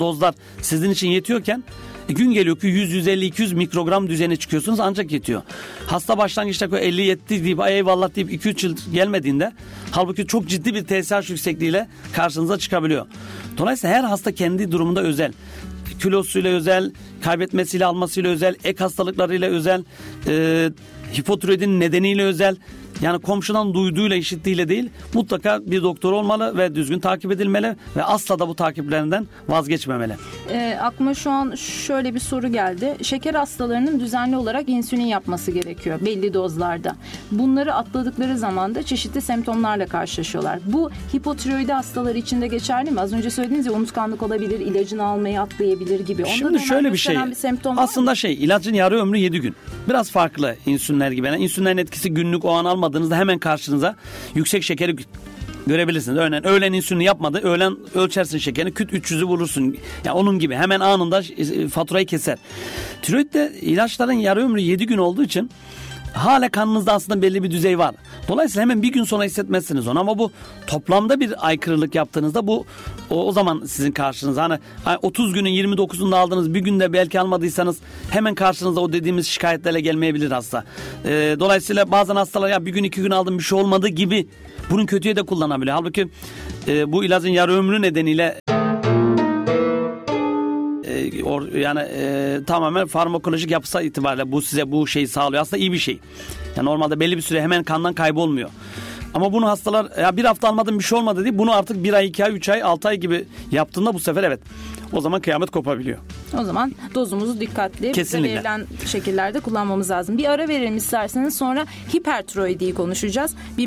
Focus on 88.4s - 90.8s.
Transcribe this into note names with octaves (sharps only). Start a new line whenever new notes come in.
D#3 G#3 A3
A#2 G3 A3
D#4
E3 A#3
D4 G#4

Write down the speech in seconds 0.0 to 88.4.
dozlar sizin için yetiyorken e, gün geliyor ki 100, 150, 200 mikrogram düzeyine çıkıyorsunuz ancak yetiyor. Hasta başlangıçta 50 yetti deyip eyvallah deyip 2-3 yıl gelmediğinde halbuki çok ciddi bir TSH yüksekliğiyle karşınıza çıkabiliyor. Dolayısıyla her hasta kendi durumunda özel kilosuyla özel, kaybetmesiyle almasıyla özel, ek hastalıklarıyla özel, e, hipotiroidin nedeniyle özel. Yani komşudan duyduğuyla işittiğiyle değil mutlaka bir doktor olmalı ve düzgün takip edilmeli ve asla da bu takiplerinden vazgeçmemeli. E, aklıma şu an şöyle bir soru geldi. Şeker hastalarının düzenli olarak insülin yapması gerekiyor belli dozlarda. Bunları atladıkları zaman da çeşitli semptomlarla karşılaşıyorlar. Bu hipotiroidi hastaları için de geçerli mi? Az önce söylediğiniz ya unutkanlık olabilir, ilacını almayı atlayabilir gibi. Onda Şimdi şöyle bir şey. Bir semptom aslında şey ilacın yarı ömrü 7 gün. Biraz farklı insülinler gibi. Yani insülinlerin etkisi günlük o an almadı almadığınızda hemen karşınıza yüksek şekeri görebilirsiniz. Örneğin öğlen insülini yapmadı. Öğlen ölçersin şekerini küt 300'ü vurursun. Yani onun gibi hemen anında e, faturayı keser. Tiroid de ilaçların yarı ömrü 7 gün olduğu için hala kanınızda aslında belli bir düzey var. Dolayısıyla hemen bir gün sonra hissetmezsiniz onu ama bu toplamda bir aykırılık yaptığınızda bu o, o zaman sizin karşınıza hani 30 günün 29'unda aldınız bir günde belki almadıysanız hemen karşınıza o dediğimiz şikayetlerle gelmeyebilir hasta. Ee, dolayısıyla bazen hastalar ya bir gün iki gün aldım bir şey olmadı gibi bunun kötüye de kullanabiliyor. Halbuki e, bu ilacın yarı ömrü nedeniyle